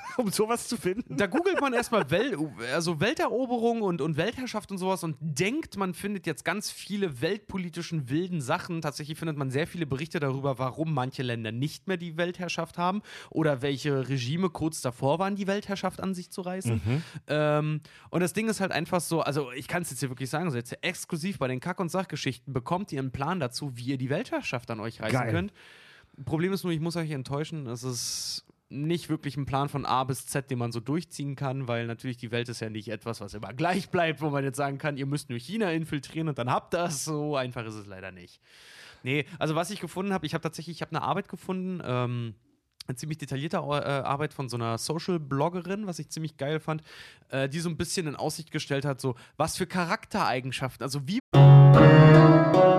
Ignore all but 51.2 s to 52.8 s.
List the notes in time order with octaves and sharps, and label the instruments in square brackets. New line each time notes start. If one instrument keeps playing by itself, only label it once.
[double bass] C#3 [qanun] F#3
[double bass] D#3 [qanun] C#4
[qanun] E4
F#3